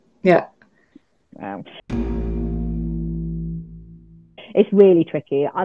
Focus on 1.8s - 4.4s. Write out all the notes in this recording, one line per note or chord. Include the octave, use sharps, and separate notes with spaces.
A1 A#3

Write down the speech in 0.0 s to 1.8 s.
yeah. Um,